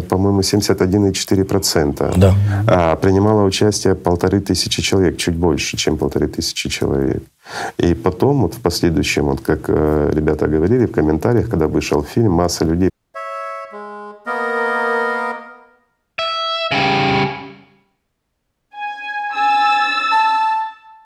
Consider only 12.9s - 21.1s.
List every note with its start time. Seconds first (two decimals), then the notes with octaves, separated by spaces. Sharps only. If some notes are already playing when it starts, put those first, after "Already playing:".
13.15 C#5 E5
13.72 G#3
14.26 A#3 B3 A#4 D#5
16.19 E5
16.71 C#3 G3
18.77 G#5
19.36 G#5 E6 A6
20.12 A5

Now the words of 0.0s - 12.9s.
по-моему, 71,4% да. А, принимало участие полторы тысячи человек, чуть больше, чем полторы тысячи человек. И потом, вот в последующем, вот как э, ребята говорили в комментариях, когда вышел фильм, масса людей